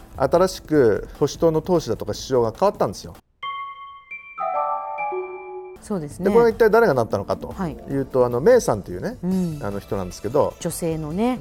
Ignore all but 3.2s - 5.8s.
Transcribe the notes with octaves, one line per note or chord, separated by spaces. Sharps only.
C#6 C7 G7
D7
E5 F#5 G5 D#6 E6
D5 G5 A5 D6
G#5 D7
F#4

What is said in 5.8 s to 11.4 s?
そうですね、でこれが一体誰がなったのかとい。うと、はい、あのメイさんというね、うん、あの人なんですけど女性のね。